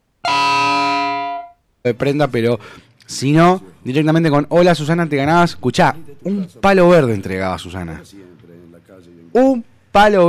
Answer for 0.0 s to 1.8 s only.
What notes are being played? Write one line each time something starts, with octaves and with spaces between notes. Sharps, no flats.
F5 B5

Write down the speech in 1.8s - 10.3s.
de prenda, pero si no, directamente con Hola Susana te ganabas, escuchá, un palo verde entregaba Susana. Un palo